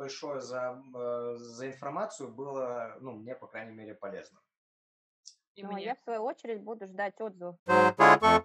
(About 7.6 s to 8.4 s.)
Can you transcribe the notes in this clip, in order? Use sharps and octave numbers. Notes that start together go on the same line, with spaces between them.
G#2 F#3 C5
D3 G#3 E4 F4 G#4 C#5
F2 A3 A4 C#6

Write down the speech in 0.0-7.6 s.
большое за, э, за информацию. Было, ну, мне, по крайней мере, полезно. И ну, а мне. Я, в свою очередь, буду ждать отзывов